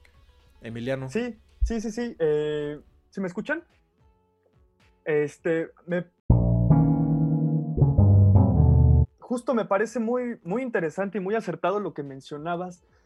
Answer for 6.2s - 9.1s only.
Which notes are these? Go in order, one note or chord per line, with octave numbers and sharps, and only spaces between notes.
A#1
D#3 E3 A#3 C#4
D2 C#3
D2 G2 G#3
F#2 A#2 G3 C4
D#2 B2 D3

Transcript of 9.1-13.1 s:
justo me parece muy, muy interesante y muy acertado lo que mencionabas